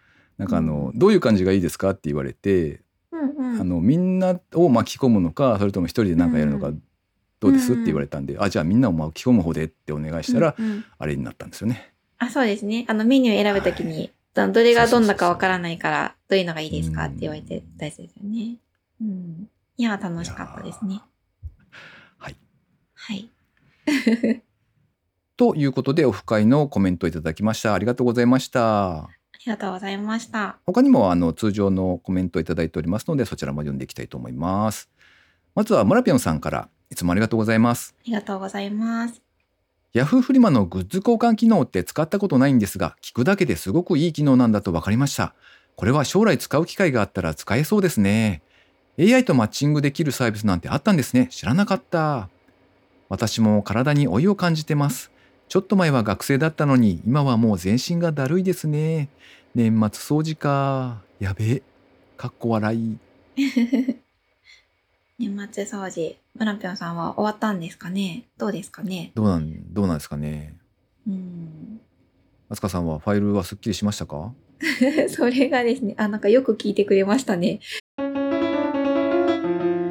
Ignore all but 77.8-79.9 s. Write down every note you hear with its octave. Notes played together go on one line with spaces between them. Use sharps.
C#4
C#4
E4
E4
D4
D4
C#4
C#4
E4
F4
E4
F3
F3